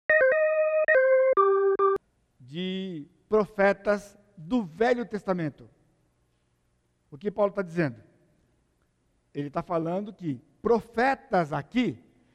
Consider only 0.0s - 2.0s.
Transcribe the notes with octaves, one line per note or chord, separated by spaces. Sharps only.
D#5
C5
D#5
D#5
C5
G4
G4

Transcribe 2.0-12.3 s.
de profetas do Velho Testamento. O que Paulo está dizendo? Ele está falando que profetas aqui